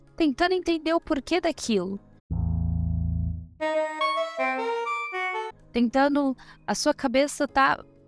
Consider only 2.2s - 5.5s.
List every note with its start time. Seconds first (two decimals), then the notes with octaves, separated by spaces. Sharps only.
2.31 A1 E2
3.61 D#4
3.75 D#4
4.01 C#6
4.16 E5
4.39 C4
4.58 A#4
4.86 D6
5.13 F#4
5.34 A4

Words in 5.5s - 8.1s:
Tentando. A sua cabeça tá